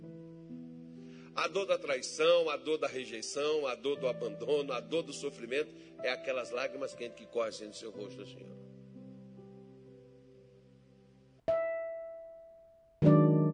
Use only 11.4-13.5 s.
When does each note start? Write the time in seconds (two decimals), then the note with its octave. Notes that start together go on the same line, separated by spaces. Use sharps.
11.48 E5
13.02 D#3 F#3 G#3 D4 D5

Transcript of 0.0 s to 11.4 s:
A dor da traição, a dor da rejeição, a dor do abandono, a dor do sofrimento, é aquelas lágrimas quentes que correm assim no seu rosto, Senhor.